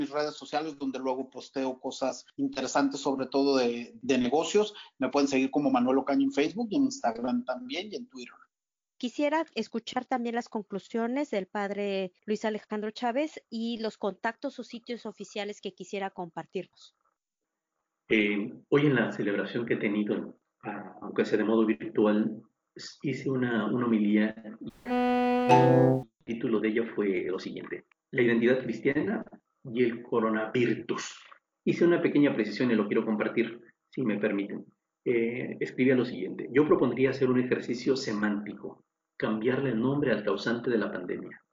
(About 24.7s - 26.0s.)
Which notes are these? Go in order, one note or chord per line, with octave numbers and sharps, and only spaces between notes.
B3
C3 E3 F#5 A5